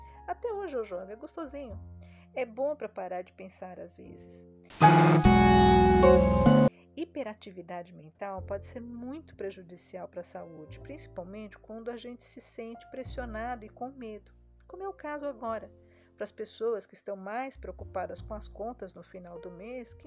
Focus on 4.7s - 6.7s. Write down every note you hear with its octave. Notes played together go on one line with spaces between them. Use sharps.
D#3 F3 F#5 G#5 D#6
E1 B1 G#3 F#4
C5 C#5
D3 A3 B3 F#5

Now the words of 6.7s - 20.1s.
Hiperatividade mental pode ser muito prejudicial para a saúde, principalmente quando a gente se sente pressionado e com medo, como é o caso agora para as pessoas que estão mais preocupadas com as contas no final do mês que